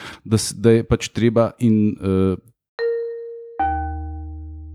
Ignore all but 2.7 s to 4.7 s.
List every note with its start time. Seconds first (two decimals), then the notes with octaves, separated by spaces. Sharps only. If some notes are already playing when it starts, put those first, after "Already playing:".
2.79 A#4
3.60 D#2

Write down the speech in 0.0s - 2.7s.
da, da je pač treba in, uh,